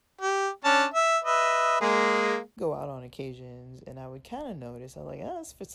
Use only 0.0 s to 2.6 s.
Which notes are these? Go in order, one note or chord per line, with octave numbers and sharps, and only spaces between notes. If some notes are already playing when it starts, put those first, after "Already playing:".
G4
C#4 D4 A5
E5
B4 D#5 E5
G#3 A#3 G#4